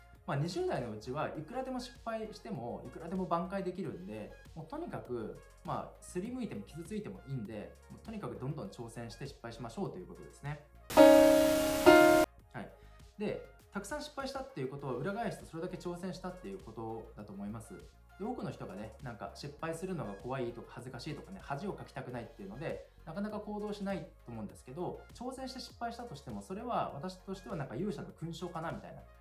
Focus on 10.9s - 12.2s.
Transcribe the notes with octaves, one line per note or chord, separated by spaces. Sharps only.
C#4 D#4
D#4 F4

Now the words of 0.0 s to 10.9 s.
まあ、20代のうちはいくらでも失敗してもいくらでも挽回できるんでもうとにかく、まあ、すりむいても傷ついてもいいんでもうとにかくどんどん挑戦して失敗しましょうということですね。